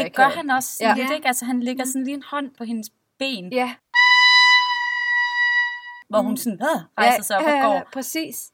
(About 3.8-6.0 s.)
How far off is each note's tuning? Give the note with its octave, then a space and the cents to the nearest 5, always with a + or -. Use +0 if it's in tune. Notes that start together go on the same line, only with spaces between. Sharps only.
B5 +5
B5 -30